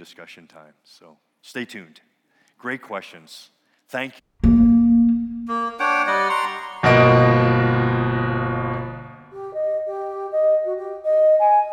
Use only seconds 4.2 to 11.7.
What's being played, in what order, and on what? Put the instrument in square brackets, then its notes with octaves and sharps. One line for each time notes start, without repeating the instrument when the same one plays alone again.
[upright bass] A#3
[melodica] A#3
D4 C#5 F#5 G5
G3 D5 D#5 F#5
A#5 C6 C#6
[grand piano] G1 B2 F3 A#3 D#5 D7
[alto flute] G4
D#5
G4
D#5
F#4
G4
D#5
G#5